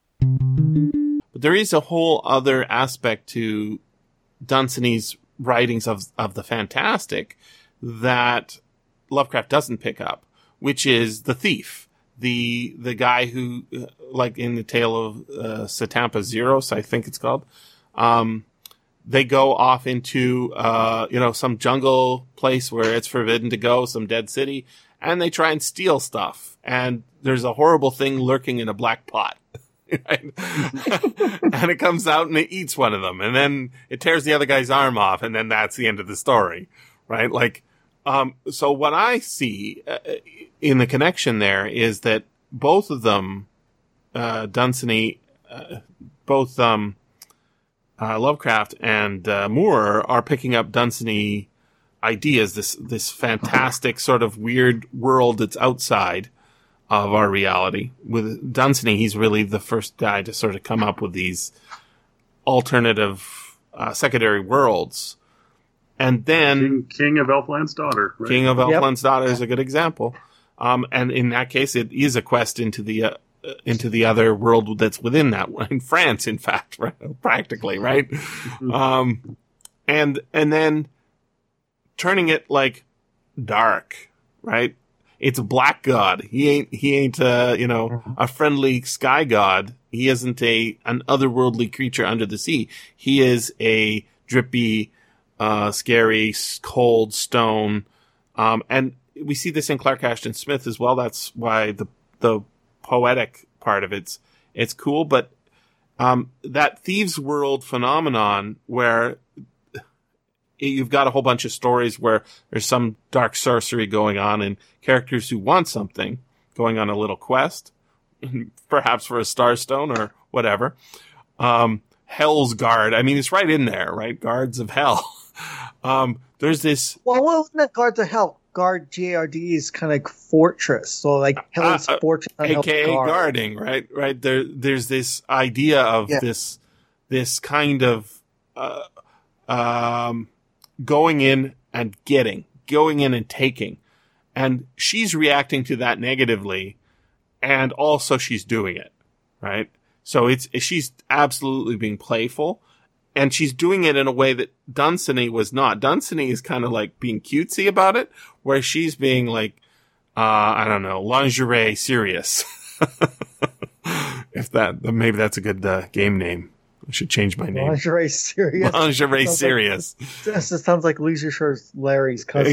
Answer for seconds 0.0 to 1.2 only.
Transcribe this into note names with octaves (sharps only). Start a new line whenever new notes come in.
C3
C3
D#3
D4
D4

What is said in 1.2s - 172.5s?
But there is a whole other aspect to Dunsany's writings of of the fantastic that Lovecraft doesn't pick up, which is the thief, the the guy who, uh, like in the tale of uh, Satampra Zeiros, I think it's called. Um, they go off into uh, you know some jungle place where it's forbidden to go, some dead city, and they try and steal stuff. And there's a horrible thing lurking in a black pot. Right? and it comes out and it eats one of them, and then it tears the other guy's arm off, and then that's the end of the story, right? Like, um, so what I see uh, in the connection there is that both of them, uh, Dunsany, uh, both um, uh, Lovecraft and uh, Moore are picking up Dunsany ideas. This this fantastic sort of weird world that's outside of our reality. With Dunsany, he's really the first guy to sort of come up with these alternative uh, secondary worlds. And then King, King of Elfland's daughter. Right? King of Yep. Elfland's daughter is a good example. Um, and in that case, it is a quest into the uh, uh, into the other world that's within that one in France, in fact, right? practically, right? um, and and then turning it like dark, right? It's a black god. He ain't he ain't uh, you know a friendly sky god. He isn't a an otherworldly creature under the sea. He is a drippy, uh, scary, cold stone. Um, and we see this in Clark Ashton Smith as well. That's why the the poetic part of it's it's cool, but um, that thieves world phenomenon where you've got a whole bunch of stories where there's some dark sorcery going on and characters who want something going on a little quest, perhaps for a starstone or whatever. Um, Hellsgarde. I mean, it's right in there, right? Guards of Hell. um, there's this Well, wasn't that Guards of Hell? Guard GRD is kind of fortress, so like Hell's Uh, uh, fortress, aka Guard. guarding, right? Right there. There's this idea of Yeah. this, this kind of uh, um, going in and getting, going in and taking, and she's reacting to that negatively, and also she's doing it, right? So it's she's absolutely being playful, and she's doing it in a way that Dunsany was not. Dunsany is kind of like being cutesy about it, where she's being like, uh, I don't know, lingerie serious. if that, maybe that's a good uh, game name. I should change my name. Lingerie serious. Lingerie Sounds like- serious. this sounds like Leisure Shores Larry's cousin.